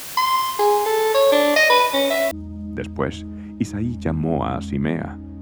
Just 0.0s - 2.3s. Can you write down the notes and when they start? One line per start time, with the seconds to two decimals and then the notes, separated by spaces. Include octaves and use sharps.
0.17 C6
0.59 G#4
0.86 A4
1.14 C#5
1.32 D4
1.56 D#5
1.70 B4
1.93 C#4
2.10 E5